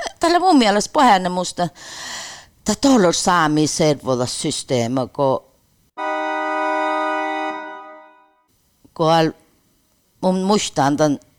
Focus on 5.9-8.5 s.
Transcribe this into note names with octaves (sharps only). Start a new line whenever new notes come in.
D#4 G4 F#5 B5 D#6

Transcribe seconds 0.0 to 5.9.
tällä mun mielestä pohjanne musta tämä tollos saami servoda systeema, kun,